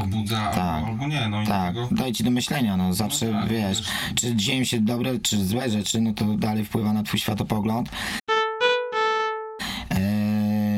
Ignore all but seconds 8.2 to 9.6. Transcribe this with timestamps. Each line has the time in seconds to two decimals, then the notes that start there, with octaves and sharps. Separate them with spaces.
8.29 A4
8.61 B4
8.93 A4